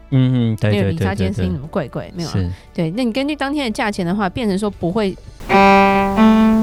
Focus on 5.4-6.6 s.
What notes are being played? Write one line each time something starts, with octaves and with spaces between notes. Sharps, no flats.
G3
A3